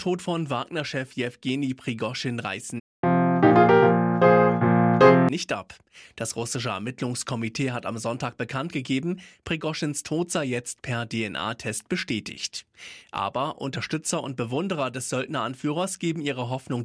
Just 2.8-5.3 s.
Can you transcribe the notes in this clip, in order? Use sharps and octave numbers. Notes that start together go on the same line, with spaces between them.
C3 F3
A#2 F3 D#4 G4
F4 G#4
G4 A#4
A#2 F3
A#2 F3 G#4 C5
A#2 F3
C3 F3 G#4 C5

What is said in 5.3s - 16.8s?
nicht ab. Das russische Ermittlungskomitee hat am Sonntag bekannt gegeben, Prigoschins Tod sei jetzt per DNA-Test bestätigt. Aber Unterstützer und Bewunderer des Söldneranführers geben ihre Hoffnung